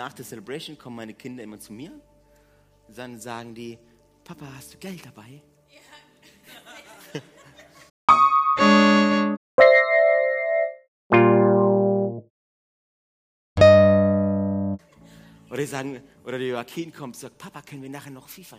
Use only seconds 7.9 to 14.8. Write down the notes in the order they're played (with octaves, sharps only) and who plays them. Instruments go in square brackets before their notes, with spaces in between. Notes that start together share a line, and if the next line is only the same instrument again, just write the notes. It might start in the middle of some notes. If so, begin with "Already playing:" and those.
[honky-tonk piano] C#6 D#6
[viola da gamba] G#3 D4 C#5
[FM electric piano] C5 D5 E5 A#6 C7
[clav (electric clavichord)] A#2 F4 [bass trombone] G3
[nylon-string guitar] G2 D#5